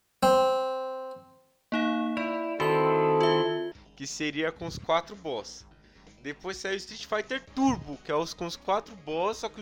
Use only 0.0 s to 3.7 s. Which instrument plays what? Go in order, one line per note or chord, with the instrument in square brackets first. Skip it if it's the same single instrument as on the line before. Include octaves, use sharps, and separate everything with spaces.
[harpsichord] C4
[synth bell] A#3 D#4 F5
[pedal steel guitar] E4 [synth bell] D5
[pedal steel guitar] D#3 C4 E4 [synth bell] F#4 F#7 [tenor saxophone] A4
[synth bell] F4 E5